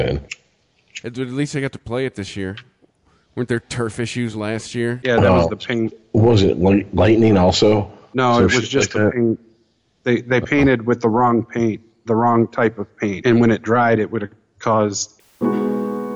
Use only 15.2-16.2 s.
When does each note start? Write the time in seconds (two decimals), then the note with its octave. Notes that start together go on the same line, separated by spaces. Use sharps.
15.41 B2 G#3 B3 D#4 F#4